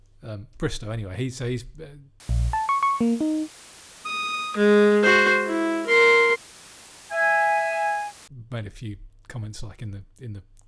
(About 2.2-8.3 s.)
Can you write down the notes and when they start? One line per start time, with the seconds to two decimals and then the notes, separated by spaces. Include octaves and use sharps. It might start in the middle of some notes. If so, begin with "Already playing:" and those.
2.29 A#1
2.53 A5
2.69 C#6
2.83 C#6
3.01 A#3
3.21 D#4
4.06 D#6
4.57 G#3
5.03 F#4 C5
5.45 E4
5.87 A#4 C6
7.12 E5 G#5